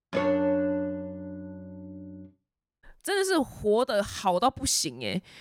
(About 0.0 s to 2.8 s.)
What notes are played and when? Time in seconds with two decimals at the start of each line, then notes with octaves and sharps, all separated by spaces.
0.13 F#2 D4 C#5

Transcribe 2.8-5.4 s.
真的是活得好到不行诶。